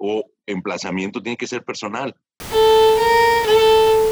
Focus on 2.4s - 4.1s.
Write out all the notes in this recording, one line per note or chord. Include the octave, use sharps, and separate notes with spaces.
A4
A#4
A4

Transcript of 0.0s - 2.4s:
o emplazamiento tiene que ser personal.